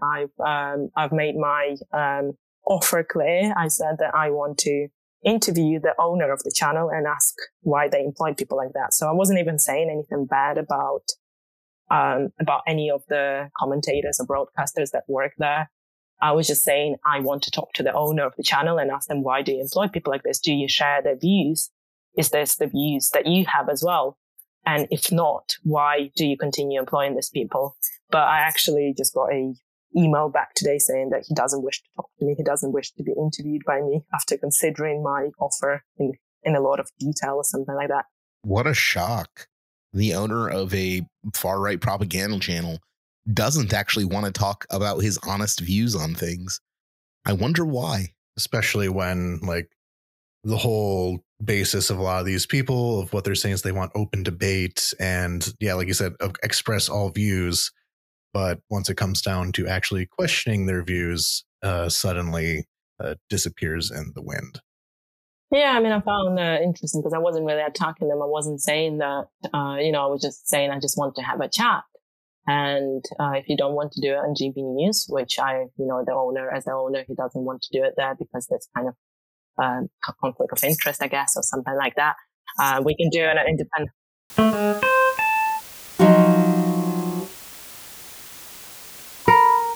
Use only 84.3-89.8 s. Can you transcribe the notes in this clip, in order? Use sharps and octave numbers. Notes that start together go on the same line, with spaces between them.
A3
G#3
C5
A5
F3 F#3 D#4 F4 F#4
A#4 B5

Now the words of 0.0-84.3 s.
I've um, I've made my um, offer clear. I said that I want to interview the owner of the channel and ask why they employ people like that. So I wasn't even saying anything bad about um, about any of the commentators or broadcasters that work there. I was just saying I want to talk to the owner of the channel and ask them why do you employ people like this? Do you share their views? Is this the views that you have as well? And if not, why do you continue employing these people? But I actually just got a email back today saying that he doesn't wish to talk to me. He doesn't wish to be interviewed by me after considering my offer in, in a lot of detail or something like that. What a shock. the owner of a far right propaganda channel, doesn't actually want to talk about his honest views on things. I wonder why. Especially when, like, the whole basis of a lot of these people of what they're saying is they want open debate and, yeah, like you said, express all views. But once it comes down to actually questioning their views, uh, suddenly uh, disappears in the wind. Yeah, I mean, I found uh, interesting because I wasn't really attacking them. I wasn't saying that, uh, you know, I was just saying I just want to have a chat. And uh, if you don't want to do it on GB News, which I, you know, the owner, as the owner, he doesn't want to do it there because there's kind of um, conflict of interest, I guess, or something like that. Uh, we can do it independent.